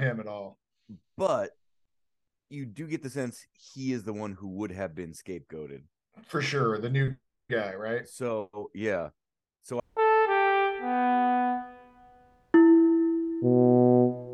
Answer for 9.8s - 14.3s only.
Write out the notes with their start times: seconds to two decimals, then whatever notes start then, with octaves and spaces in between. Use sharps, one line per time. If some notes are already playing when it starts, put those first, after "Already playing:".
9.97 A4
10.28 G4
10.81 B3
12.54 E4
13.44 B2